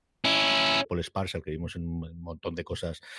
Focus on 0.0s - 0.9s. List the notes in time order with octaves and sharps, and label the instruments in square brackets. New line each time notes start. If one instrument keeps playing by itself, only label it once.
[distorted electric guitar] C#4 E4